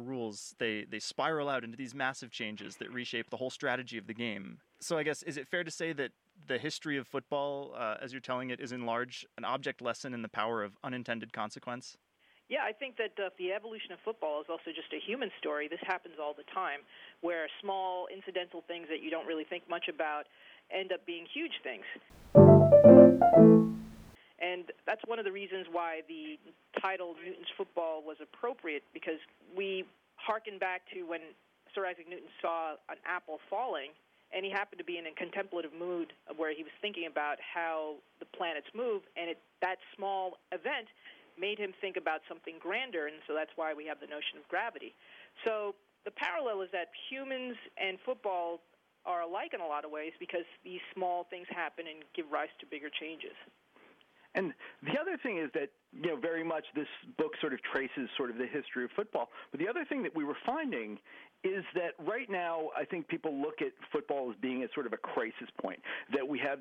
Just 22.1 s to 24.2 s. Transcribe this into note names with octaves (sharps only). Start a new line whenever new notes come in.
G2 D3 F3 A3 D5
E5
E5
D5
A2 F3 C4 D5
D5
F5
E3 A3 E5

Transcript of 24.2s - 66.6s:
And that's one of the reasons why the title Newton's Football was appropriate, because we harken back to when Sir Isaac Newton saw an apple falling, and he happened to be in a contemplative mood where he was thinking about how the planets move, and it, that small event made him think about something grander, and so that's why we have the notion of gravity. So the parallel is that humans and football are alike in a lot of ways because these small things happen and give rise to bigger changes. And the other thing is that you know very much this book sort of traces sort of the history of football. But the other thing that we were finding is that right now I think people look at football as being at sort of a crisis point. That we have